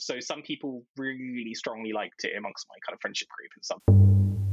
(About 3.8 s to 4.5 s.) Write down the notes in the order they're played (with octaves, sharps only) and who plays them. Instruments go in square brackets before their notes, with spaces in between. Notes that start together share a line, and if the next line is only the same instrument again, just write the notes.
[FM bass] G2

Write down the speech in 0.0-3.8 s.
So some people really strongly liked it amongst my kind of friendship group, and some